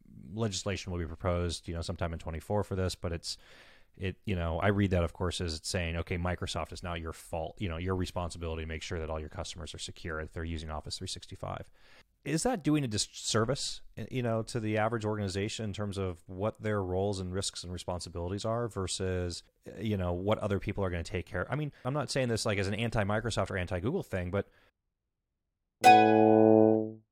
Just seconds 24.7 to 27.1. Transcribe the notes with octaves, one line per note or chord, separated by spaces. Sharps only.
A2 B4 F#5 G#5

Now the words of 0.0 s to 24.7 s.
legislation will be proposed, you know, sometime in 24 for this, but it's it you know i read that of course as it's saying okay microsoft is now your fault. You know your responsibility to make sure that all your customers are secure if they're using office 365 is that doing a disservice eh, you know to the average organization in terms of what their roles and risks and responsibilities are versus eh, you know what other people are going to take care i mean i'm not saying this like as an anti-microsoft or anti-google thing but